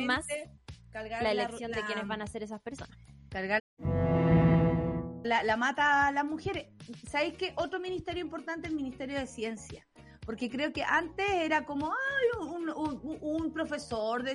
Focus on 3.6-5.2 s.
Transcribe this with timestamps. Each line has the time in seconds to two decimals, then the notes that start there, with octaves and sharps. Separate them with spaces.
3.85 F#1 F2 B2 E3
4.29 A1 D2